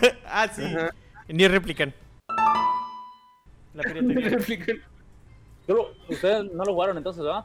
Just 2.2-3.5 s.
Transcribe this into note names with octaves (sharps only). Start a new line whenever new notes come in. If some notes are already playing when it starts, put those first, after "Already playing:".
E6
A5
D6
B5